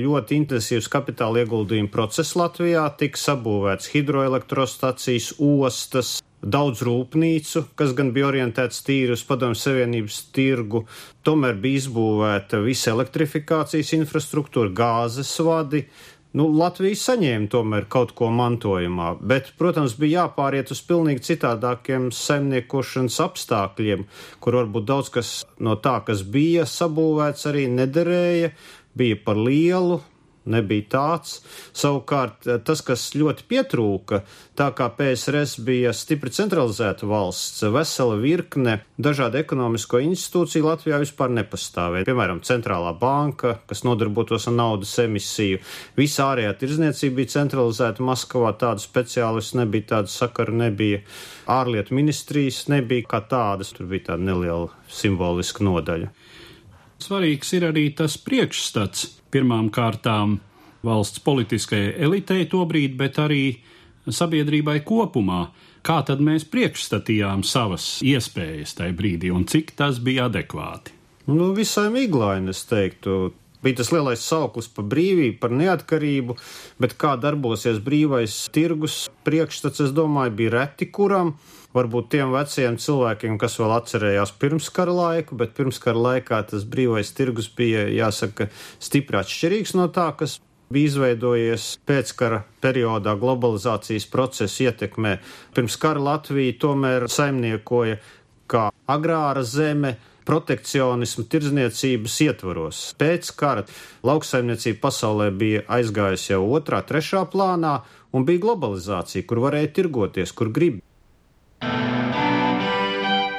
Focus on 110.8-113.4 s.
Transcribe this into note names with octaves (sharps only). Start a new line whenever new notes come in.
B2 A3
F#3 B3 D4
G3 B4
G5